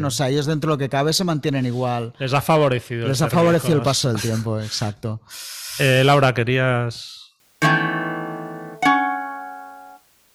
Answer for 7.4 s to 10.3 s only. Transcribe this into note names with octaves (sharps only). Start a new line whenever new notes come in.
D#3 E3 A3 B3 C#4 G5
C#4 F#5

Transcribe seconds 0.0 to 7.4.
O sea, ellos dentro de lo que cabe se mantienen igual. Les ha favorecido. Les ha favorecido el paso del tiempo, exacto. Eh, Laura, querías.